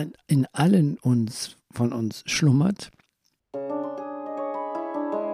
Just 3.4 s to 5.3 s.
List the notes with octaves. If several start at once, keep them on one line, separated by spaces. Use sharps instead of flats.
C#3
D4
C6
G#4
D#5
C#5
B5
E4
D4
G#3